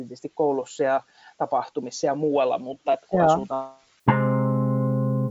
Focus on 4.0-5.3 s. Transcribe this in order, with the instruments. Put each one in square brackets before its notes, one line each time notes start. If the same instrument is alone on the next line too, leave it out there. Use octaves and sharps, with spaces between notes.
[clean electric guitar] C3 G#3 C4 A#5